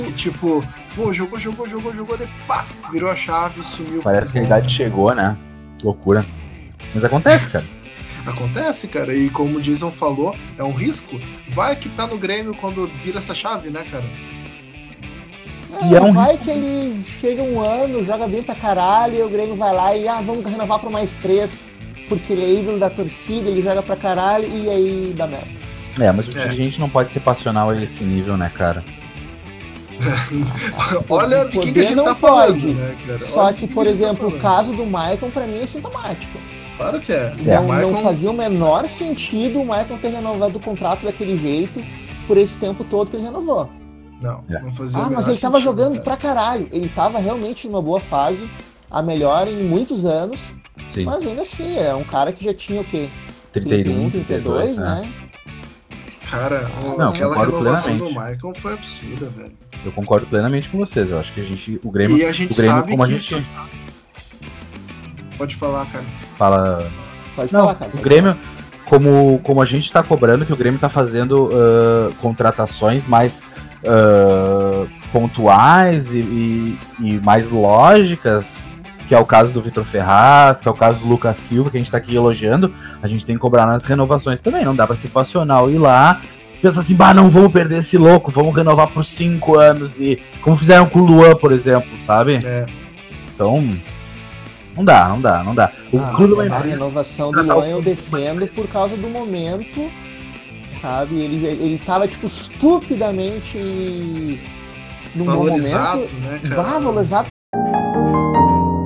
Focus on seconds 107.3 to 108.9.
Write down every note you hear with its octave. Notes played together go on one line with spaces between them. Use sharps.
A#1 A#2 G#3 G5
G#5
D#2 D#3 G3 A#3 G#5
C6
F1 F2 D3 A#5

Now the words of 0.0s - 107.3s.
que, tipo, pô, jogou, jogou, jogou, jogou, de pá, virou a chave, sumiu. Parece que a idade chegou, né? Loucura. Mas acontece, cara. Acontece, cara, e como o Jason falou, é um risco. Vai que tá no Grêmio quando vira essa chave, né, cara? É, e é um... Vai que ele chega um ano, joga bem pra caralho, e o Grêmio vai lá e ah, vamos renovar pra mais três, porque ele é ídolo da torcida, ele joga pra caralho, e aí dá merda. É, mas é. gente não pode ser passional a esse nível, né, cara? Olha de quem que a gente tá pode. falando, né, cara? Só Olha que, por que exemplo, tá o caso do Michael, pra mim, é sintomático. Claro que é. Não, Michael... não fazia o menor sentido o Michael ter renovado o contrato daquele jeito por esse tempo todo que ele renovou. Não, é. não fazia Ah, mas ele tava jogando cara. pra caralho. Ele tava realmente numa boa fase, a melhor em muitos anos. Sim. Mas ainda assim, é um cara que já tinha o quê? 31, 32, 32 né? né? Cara, não, aquela renovação plenamente. do Michael foi absurda, velho. Eu concordo plenamente com vocês. Eu acho que a gente, o Grêmio, e a gente o Grêmio sabe como a gente isso... Pode falar, cara. Fala. Pode Não, falar, cara. O Grêmio, como, como a gente está cobrando que o Grêmio está fazendo uh, contratações mais uh, pontuais e, e, e, mais lógicas, que é o caso do Vitor Ferraz, que é o caso do Lucas Silva, que a gente está aqui elogiando, a gente tem que cobrar nas renovações também. Não dá para ser passional ir lá pensa assim, bah, não vamos perder esse louco, vamos renovar por cinco anos e como fizeram com o Luan, por exemplo, sabe? É. Então, não dá, não dá, não dá. O ah, clube A renovação do Luan eu defendo por causa do momento, sabe? Ele, ele tava, tipo, estupidamente num valorizado, bom momento. Né, cara? valorizado